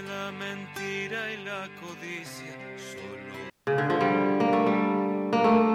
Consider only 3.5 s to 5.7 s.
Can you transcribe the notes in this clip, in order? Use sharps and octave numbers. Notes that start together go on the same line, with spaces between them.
C#3
D3
F3
G3
A#3
A3
G3
A#3
A3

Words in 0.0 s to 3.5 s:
la mentira y la codicia, solo